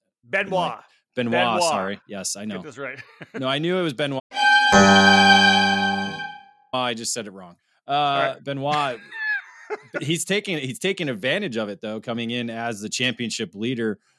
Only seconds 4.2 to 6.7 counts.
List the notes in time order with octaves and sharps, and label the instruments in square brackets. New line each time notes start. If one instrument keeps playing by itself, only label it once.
[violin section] G5 G#5 G6
[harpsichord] G2